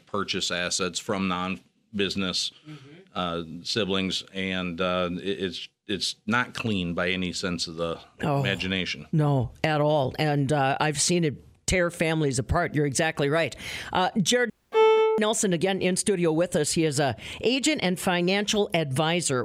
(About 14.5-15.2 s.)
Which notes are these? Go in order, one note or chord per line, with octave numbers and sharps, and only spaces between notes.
A4